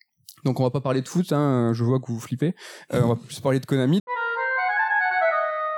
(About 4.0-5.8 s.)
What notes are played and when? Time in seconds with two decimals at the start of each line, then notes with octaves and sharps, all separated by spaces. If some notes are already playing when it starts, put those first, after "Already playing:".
4.08 B4
4.16 A#4
4.37 C5
4.58 F#5
4.69 G#5
4.79 A5
4.90 G#5
5.00 F#5
5.11 F#5
5.21 E5
5.31 D#5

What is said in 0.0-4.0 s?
Donc on va pas parler de foot, hein, je vois que vous flippez. Euh, on va plus parler de Konami.